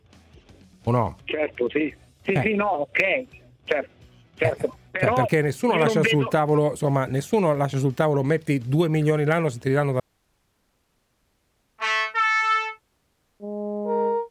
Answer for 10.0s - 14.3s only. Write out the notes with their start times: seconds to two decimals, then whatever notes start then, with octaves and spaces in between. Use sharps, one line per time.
11.80 A3
12.15 A4
13.41 G#3
13.87 A#4